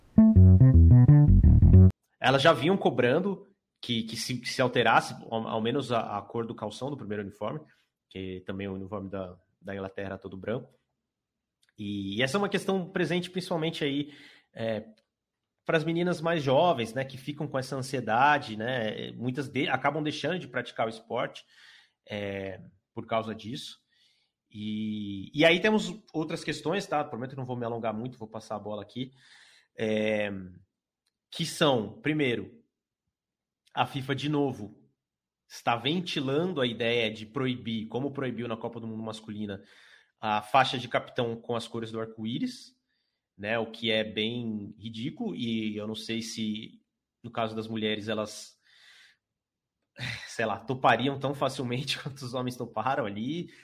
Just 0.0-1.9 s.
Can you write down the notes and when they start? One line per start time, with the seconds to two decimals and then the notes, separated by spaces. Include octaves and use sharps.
0.18 A3
0.36 F#2
0.60 C3
0.74 E2
0.91 B2
1.08 D3
1.28 F#1
1.43 D1
1.62 E1
1.73 F#2